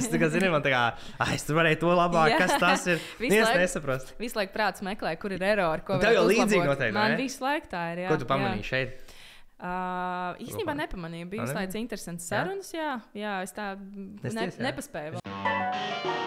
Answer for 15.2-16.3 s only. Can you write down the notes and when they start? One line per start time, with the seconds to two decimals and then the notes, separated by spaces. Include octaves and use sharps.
15.26 G2
15.45 C#5 A5 B5
15.60 F#5
15.74 G#3 G4
15.91 D5 F5
16.05 E3 F#4 A#4 A#5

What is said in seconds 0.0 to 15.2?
Es tikai zinu, man tā kā, ah, es varēju to labāk, kas tas ir. Viens nesaprast. Visu laiku prāts meklē, kur ir erori. Tev jau līdzīgi noteikti. Man visu laiku tā ir. Jā, Ko tu pamanīji jā. šeit? Uh, īstenībā nepamanīju. Bija uzstājas interesants sarunas. Jā, jā es tā ne, nepaspēju.